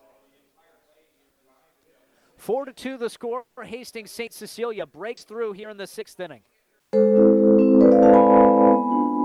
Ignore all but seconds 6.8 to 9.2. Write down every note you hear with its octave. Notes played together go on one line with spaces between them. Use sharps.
G#3 A4 C5
C4 E4
G#3
C4 E4
G#3 B4 D5
D5 F5
C4 E4 F5 A5
G#5 B5
G#3
C4 E4
B3
D4 F4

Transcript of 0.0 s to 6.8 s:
Four to two, the score. Hastings St. Cecilia breaks through here in the sixth inning.